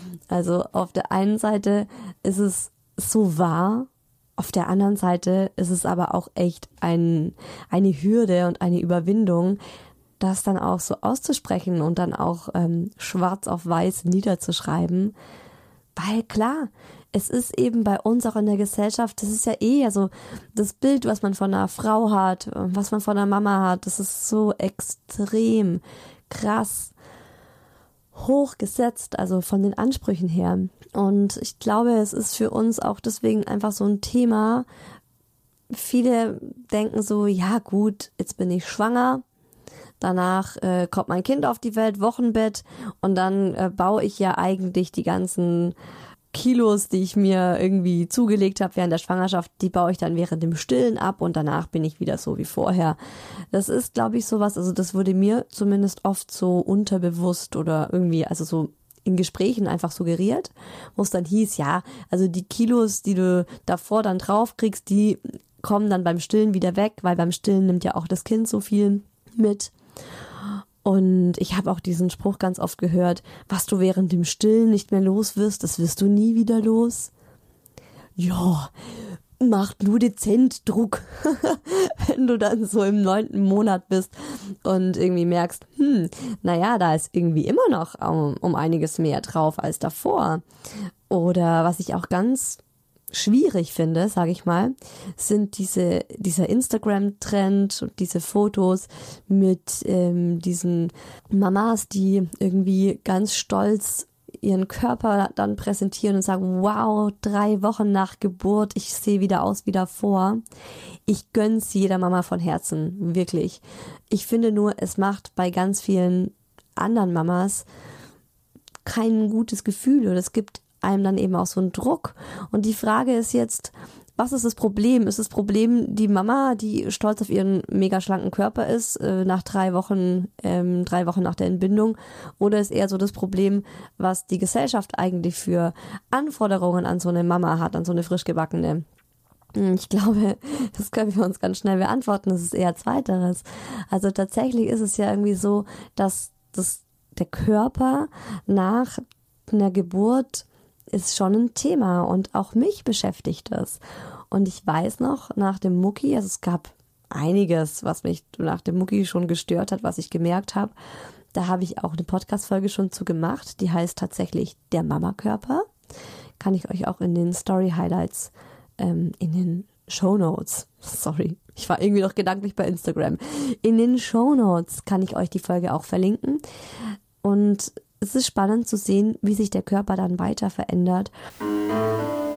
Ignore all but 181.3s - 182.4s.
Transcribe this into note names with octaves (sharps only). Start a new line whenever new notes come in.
G#2
A2
D4